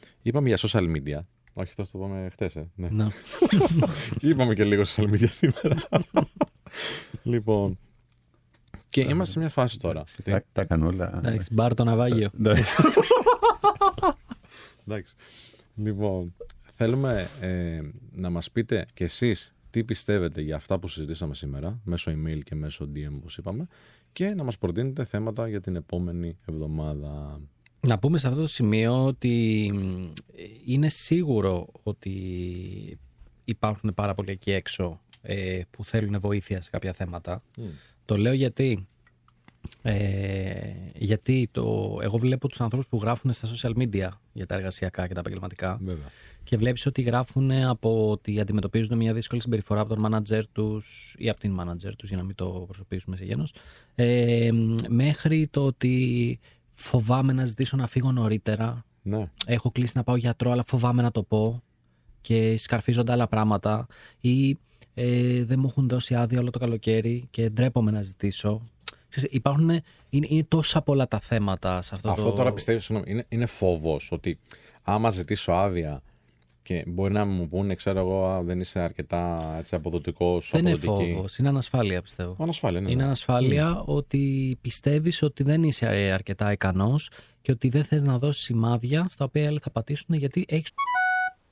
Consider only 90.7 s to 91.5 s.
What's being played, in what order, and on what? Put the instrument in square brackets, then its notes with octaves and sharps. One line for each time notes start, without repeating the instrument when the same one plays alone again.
[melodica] C#6
B5
F#5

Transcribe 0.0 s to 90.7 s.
είπαμε για social media. Όχι, αυτό το είπαμε χθε. Ε. Ναι. Να. και είπαμε και λίγο social media σήμερα. λοιπόν. Και είμαστε σε μια φάση τώρα. γιατί- Τα, τα έκανε όλα. Εντάξει, μπαρ το ναυάγιο. Ναι. Εντάξει. Λοιπόν, θέλουμε ε, να μας πείτε κι εσείς τι πιστεύετε για αυτά που συζητήσαμε σήμερα, μέσω email και μέσω DM όπως είπαμε, και να μας προτείνετε θέματα για την επόμενη εβδομάδα. Να πούμε σε αυτό το σημείο ότι μ, είναι σίγουρο ότι υπάρχουν πάρα πολλοί εκεί έξω ε, που θέλουν βοήθεια σε κάποια θέματα. Το λέω γιατί ε, γιατί το, εγώ βλέπω τους ανθρώπους που γράφουν στα social media για τα εργασιακά και τα επαγγελματικά Βέβαια. και βλέπεις ότι γράφουν από ότι αντιμετωπίζουν μια δύσκολη συμπεριφορά από τον manager τους ή από την manager τους για να μην το προσωπήσουμε σε γένος ε, μέχρι το ότι φοβάμαι να ζητήσω να φύγω νωρίτερα Ναι. έχω κλείσει να πάω γιατρό αλλά φοβάμαι να το πω και σκαρφίζονται άλλα πράγματα ή ε, δεν μου έχουν δώσει άδεια όλο το καλοκαίρι και ντρέπομαι να ζητήσω. Ξέρεις, υπάρχουν, είναι, είναι τόσα πολλά τα θέματα σε αυτό, Αυτό το... τώρα πιστεύεις, συγγνώμη, είναι, είναι φόβος ότι άμα ζητήσω άδεια Και μπορεί να μου πούνε, ξέρω εγώ, «Α, δεν είσαι αρκετά έτσι, αποδοτικός, Δεν είναι αποδοτική». φόβος, είναι ανασφάλεια πιστεύω. Ανασφάλεια, ναι. Είναι ναι. ανασφάλεια ότι πιστεύεις ότι δεν είσαι ε, αρκετά ικανός και ότι δεν θες να δώσεις σημάδια στα οποία οι άλλοι θα πατήσουν γιατί έχεις